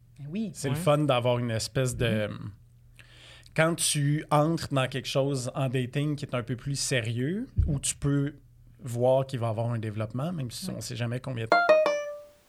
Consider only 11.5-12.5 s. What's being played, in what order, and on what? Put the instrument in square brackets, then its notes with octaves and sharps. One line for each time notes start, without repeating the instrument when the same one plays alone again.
[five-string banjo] F5
D#5
D5